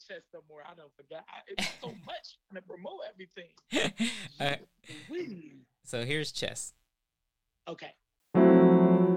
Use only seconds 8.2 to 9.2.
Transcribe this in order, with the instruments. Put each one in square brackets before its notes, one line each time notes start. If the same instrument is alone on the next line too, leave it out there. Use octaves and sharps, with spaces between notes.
[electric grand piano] F3 F#3 A3 C4 E4 F#4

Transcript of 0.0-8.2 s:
chess some more. I don't forget. I, it's so much trying to promote everything. Please. so here's chess Okay.